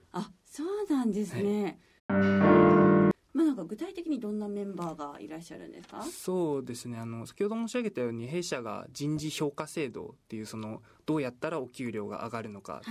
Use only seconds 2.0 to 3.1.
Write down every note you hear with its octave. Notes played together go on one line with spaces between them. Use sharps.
G2
D#3 A3 D4 F4
G2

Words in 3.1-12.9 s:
まあなんか具体的にどんなメンバーがいらっしゃるんですか？そうですね。あの、先ほど申し上げたように、弊社が人事評価制度っていう、その、どうやったらお給料が上がるのか、い。